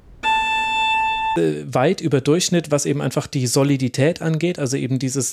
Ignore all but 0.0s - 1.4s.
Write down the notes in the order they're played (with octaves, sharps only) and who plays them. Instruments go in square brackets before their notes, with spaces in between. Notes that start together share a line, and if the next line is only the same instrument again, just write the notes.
[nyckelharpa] A5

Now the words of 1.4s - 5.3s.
äh, weit über Durchschnitt, was eben einfach die Solidität angeht, also eben dieses,